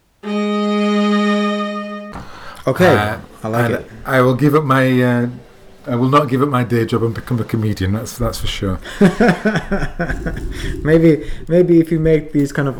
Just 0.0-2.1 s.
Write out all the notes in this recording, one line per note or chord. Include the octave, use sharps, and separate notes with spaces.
G#3 D#5